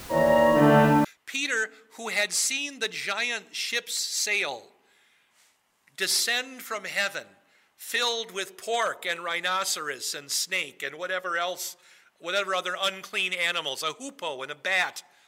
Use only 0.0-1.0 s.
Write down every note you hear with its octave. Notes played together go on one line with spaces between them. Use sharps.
D#2 E3 C#5 D5 A#5
D3 A3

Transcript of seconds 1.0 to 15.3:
Peter, who had seen the giant ship's sail descend from heaven, filled with pork and rhinoceros and snake and whatever else, whatever other unclean animals, a hoopoe and a bat